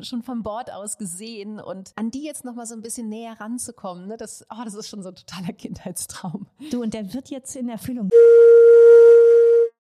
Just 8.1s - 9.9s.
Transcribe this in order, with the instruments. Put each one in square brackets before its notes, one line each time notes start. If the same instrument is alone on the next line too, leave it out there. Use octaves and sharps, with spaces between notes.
[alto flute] A#4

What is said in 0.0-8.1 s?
schon vom Bord aus gesehen und an die jetzt noch mal so ein bisschen näher ranzukommen, ne, das, oh, das ist schon so ein totaler Kindheitstraum. Du, und der wird jetzt in Erfüllung